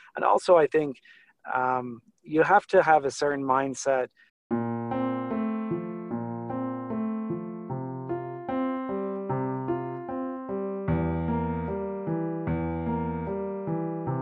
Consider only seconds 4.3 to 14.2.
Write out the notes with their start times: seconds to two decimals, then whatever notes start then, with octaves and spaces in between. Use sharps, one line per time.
4.51 A#2
4.91 C4
5.31 A3
5.71 F3
6.11 A#2
6.50 C4
6.90 A3
7.30 F3
7.70 C3
8.09 F4
8.49 C4
8.89 G3
9.29 C3
9.68 F4
10.09 C4
10.49 G3
10.88 E2
11.28 A#3
11.68 G3
12.07 E3
12.47 E2
12.86 A#3
13.27 G3
13.67 E3
14.07 C3